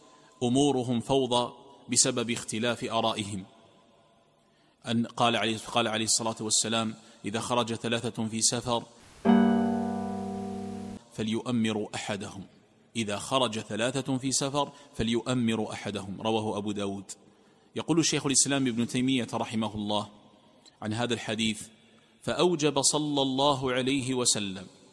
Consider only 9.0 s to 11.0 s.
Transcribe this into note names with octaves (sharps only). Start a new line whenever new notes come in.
G2 A#3 F#5